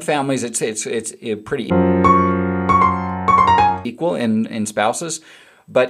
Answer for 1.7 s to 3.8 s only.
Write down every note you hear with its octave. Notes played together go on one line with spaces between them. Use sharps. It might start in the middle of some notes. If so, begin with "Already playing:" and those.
Already playing: F#2 F3
C#6
C#6
C6
C#6
C6
A#5
G#5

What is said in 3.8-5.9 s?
equal in in spouses but